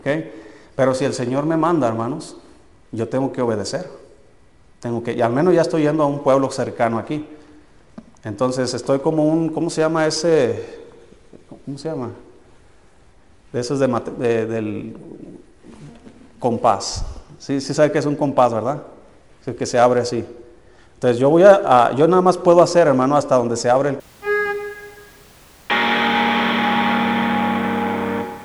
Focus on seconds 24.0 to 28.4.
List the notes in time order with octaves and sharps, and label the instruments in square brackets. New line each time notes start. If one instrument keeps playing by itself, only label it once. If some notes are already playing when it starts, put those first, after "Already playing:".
[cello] G#4
[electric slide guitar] G2 A#3 F#4 G#4 A#4